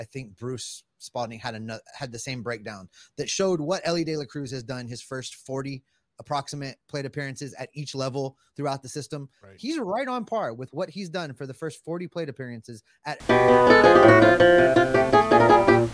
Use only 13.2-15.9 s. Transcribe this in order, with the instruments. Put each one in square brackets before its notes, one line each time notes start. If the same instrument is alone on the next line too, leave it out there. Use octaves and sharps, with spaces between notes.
[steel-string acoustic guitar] B2 G4
B3
G#3 A4
F3 G#4
G4
A2
F#4
F3 F4
F3
C3
C3 F4
A3 G4
A3 G#4
A#2 G#4
A#4
G3 G#4
A#2 G4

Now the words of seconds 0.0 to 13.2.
I think Bruce Spalding had another had the same breakdown that showed what Elly De La Cruz has done his first 40 approximate plate appearances at each level throughout the system. Right. He's right on par with what he's done for the first 40 plate appearances at